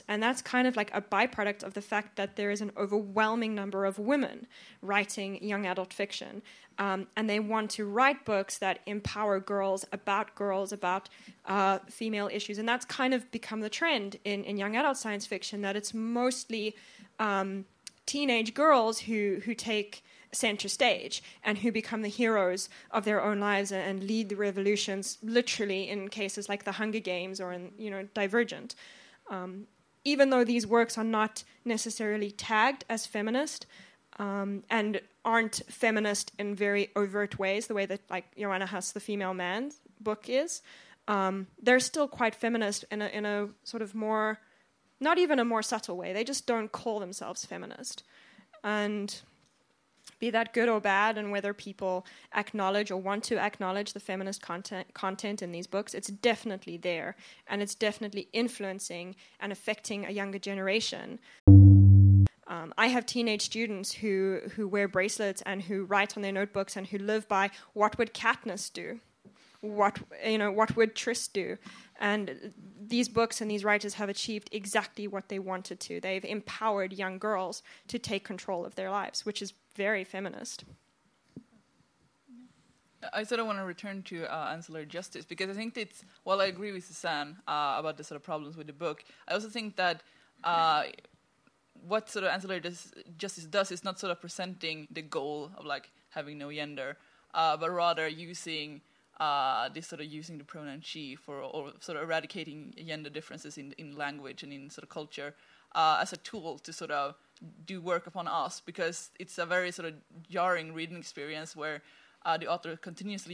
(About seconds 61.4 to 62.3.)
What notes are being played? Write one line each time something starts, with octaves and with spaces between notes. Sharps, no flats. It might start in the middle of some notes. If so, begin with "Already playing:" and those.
G2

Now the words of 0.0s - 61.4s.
and that's kind of like a byproduct of the fact that there is an overwhelming number of women writing young adult fiction, um, and they want to write books that empower girls about girls about uh, female issues, and that's kind of become the trend in in young adult science fiction that it's mostly um, teenage girls who who take center stage and who become the heroes of their own lives and, lead the revolutions literally in cases like the hunger games or in you know divergent. Um, even though these works are not necessarily tagged as feminist um, and aren't feminist in very overt ways the way that like joanna Russ the female man book is um, they're still quite feminist in a, in a sort of more not even a more subtle way. They just don't call themselves feminist. And be that good or bad, and whether people acknowledge or want to acknowledge the feminist content content in these books, it's definitely there, and it's definitely influencing and affecting a younger generation.